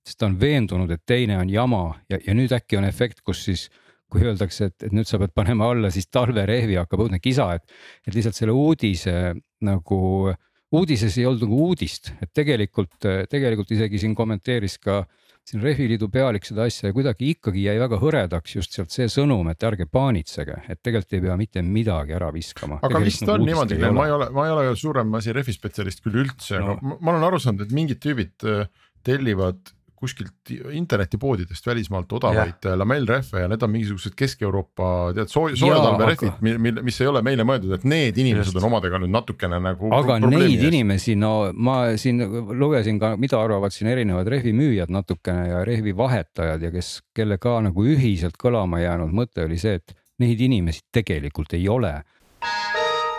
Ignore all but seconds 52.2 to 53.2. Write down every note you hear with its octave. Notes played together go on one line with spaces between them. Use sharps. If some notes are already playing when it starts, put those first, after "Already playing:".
G#3 G#5 A#5 E7
A4 A#4 D#5 A#5 D#6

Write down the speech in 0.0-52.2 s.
sest ta on veendunud, et teine on jama ja, ja nüüd äkki on efekt, kus siis kui öeldakse, et, et nüüd sa pead panema alla siis talverehvi, hakkab õudne kisa, et, et lihtsalt selle uudise nagu, uudises ei olnud nagu uudist, et tegelikult, tegelikult isegi siin kommenteeris ka siin Rehviliidu pealik seda asja ja kuidagi ikkagi jäi väga hõredaks just sealt see sõnum, et ärge paanitsege, et tegelikult ei pea mitte midagi ära viskama. aga vist nagu on niimoodi, ma ei ole, ma ei ole suurem asi rehvi spetsialist küll üldse no., aga ma olen aru saanud, et mingid tüübid äh, tellivad kuskilt internetipoodidest välismaalt odavaid yeah. lamellrehve ja need on mingisugused Kesk-Euroopa tead sooj, soojatalverehvid aga..., mil, mis ei ole meile mõeldud, et need inimesed Just. on omadega nüüd natukene nagu. aga neid eest. inimesi, no ma siin lugesin ka, mida arvavad siin erinevad rehvimüüjad natukene ja rehvivahetajad ja kes, kelle ka nagu ühiselt kõlama jäänud mõte oli see, et neid inimesi tegelikult ei ole